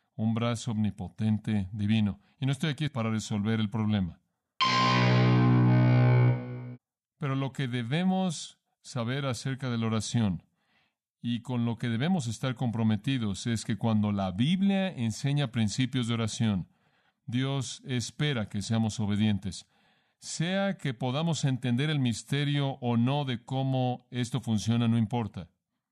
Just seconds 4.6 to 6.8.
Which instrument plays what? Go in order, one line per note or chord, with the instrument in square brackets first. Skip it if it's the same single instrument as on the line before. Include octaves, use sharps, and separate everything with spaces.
[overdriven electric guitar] B1 C6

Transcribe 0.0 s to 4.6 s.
un brazo omnipotente divino. Y no estoy aquí para resolver el problema.